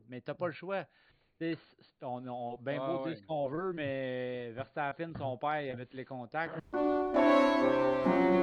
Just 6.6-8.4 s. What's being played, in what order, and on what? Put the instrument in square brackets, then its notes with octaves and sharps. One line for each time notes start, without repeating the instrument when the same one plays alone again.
[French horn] D4 [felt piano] F#4
[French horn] C4 [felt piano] D4 A5 [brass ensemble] E4 C#5
[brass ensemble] C3 G4 [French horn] C5
[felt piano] F3 C#4 [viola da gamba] F#3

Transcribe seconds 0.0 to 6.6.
Mais t'as pas le choix. On, on, ben Ah beau dire ouais. ce qu'on veut, mais Verstappen, son père, il avait tous les contacts.